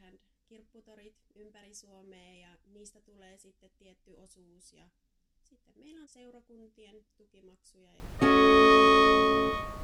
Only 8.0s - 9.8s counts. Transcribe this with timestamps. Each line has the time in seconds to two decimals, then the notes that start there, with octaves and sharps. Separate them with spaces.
8.21 A3 C#4 F#4 D#5 C#6